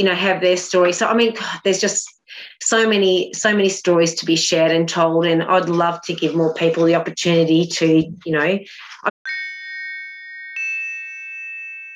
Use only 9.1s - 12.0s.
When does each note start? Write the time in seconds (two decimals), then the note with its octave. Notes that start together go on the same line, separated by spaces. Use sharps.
9.25 G6 A#6 C#7
10.56 E7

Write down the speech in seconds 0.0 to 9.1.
know have their story. So I mean, God, there's just so many so many stories to be shared and told, and I'd love to give more people the opportunity to you know. I